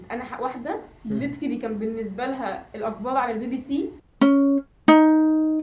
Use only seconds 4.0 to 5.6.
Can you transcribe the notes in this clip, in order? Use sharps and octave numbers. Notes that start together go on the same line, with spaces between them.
C#4
D#4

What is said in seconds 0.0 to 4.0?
أنا واحدة literally كان بالنسبة لها الأخبار على البي بي سي.